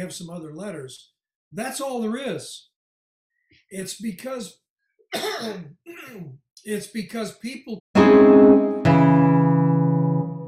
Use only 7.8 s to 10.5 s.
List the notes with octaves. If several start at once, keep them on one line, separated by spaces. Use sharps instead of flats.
G#3 C4 C#4 D#4 E4 G#4
C#3 E3